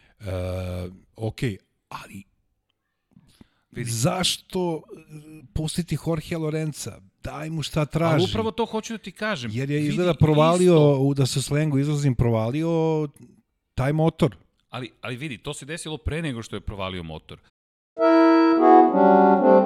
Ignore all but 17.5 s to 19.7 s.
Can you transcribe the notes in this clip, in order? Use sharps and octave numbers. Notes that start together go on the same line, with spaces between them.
E4 A#4 E5
B3 E4 F#4 G#4
F#3 G3 C#4 D4
G3 A3 C4 D4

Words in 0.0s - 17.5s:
E, ok, ali Vidi. zašto e, pustiti Jorge Lorenza? Daj mu šta traži. Ali upravo to hoću da ti kažem. Jer je Vidi izgleda provalio, isto. da se slengu izrazim, provalio taj motor. Ali, ali vidi, to se desilo pre nego što je provalio motor.